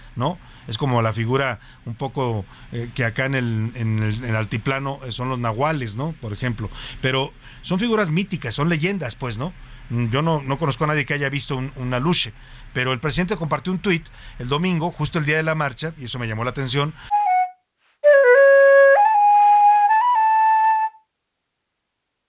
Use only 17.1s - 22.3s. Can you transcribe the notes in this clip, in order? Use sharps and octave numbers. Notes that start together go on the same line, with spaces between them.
G#5
F#5
D5
C#5
B4
C#5
G#5
A5
G#5
A5
B5
A5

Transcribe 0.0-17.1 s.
¿no? Es como la figura un poco eh, que acá en el, en el, altiplano eh, son los nahuales, ¿no? Por ejemplo. Pero son figuras míticas, son leyendas, pues, ¿no? Yo no, no conozco a nadie que haya visto un, un aluche pero el presidente compartió un tuit el domingo, justo el día de la marcha, y eso me llamó la atención,